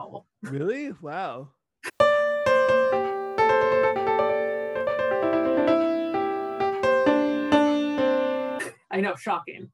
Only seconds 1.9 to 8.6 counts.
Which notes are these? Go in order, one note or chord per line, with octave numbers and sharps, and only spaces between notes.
D5
C5
C5
G4
A4
C5
C5
C5
A4
G4
A4
D5
D5
C5
D5
C5
G4
E4
E4
C4
D4
E4
G4
G4
C5
D4
D4
C4